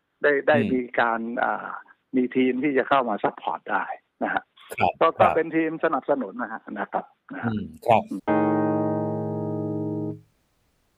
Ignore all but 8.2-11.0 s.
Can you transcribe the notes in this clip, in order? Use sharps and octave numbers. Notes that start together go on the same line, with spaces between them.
A2 D#3 D#4 G#4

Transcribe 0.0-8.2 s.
ได้ได้อืมมีการอ่า มีทีมที่จะเข้ามา support ได้ นะฮะครับก็คก็รับก็เป็นทีมสนับสนุนนะฮะนะครับนะฮะอืมครับ